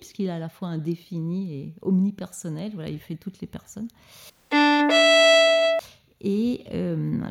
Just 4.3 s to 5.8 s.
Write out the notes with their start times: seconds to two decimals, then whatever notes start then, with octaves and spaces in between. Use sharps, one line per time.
4.52 D4
4.91 E5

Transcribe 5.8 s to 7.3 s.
Et euh,